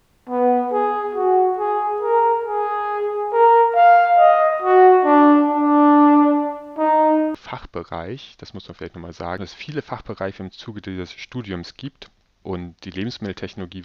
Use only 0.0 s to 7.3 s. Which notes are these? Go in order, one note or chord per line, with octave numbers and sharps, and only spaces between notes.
B3
G#4
F#4
G#4
A#4
G#4
A#4
F5
D#5
F#4
D4
D4
D#4